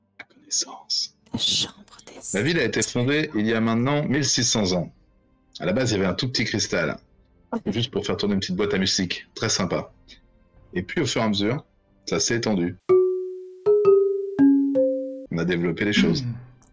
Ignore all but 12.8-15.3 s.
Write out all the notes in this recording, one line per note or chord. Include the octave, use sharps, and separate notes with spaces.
F#4
G#4
G4
C#4
C5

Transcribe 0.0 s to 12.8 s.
la connaissance. La chambre des La ville a été fondée il y a maintenant 1600 ans. À la base, il y avait un tout petit cristal. Juste pour faire tourner une petite boîte à musique. Très sympa. Et puis, au fur et à mesure, ça s'est étendu.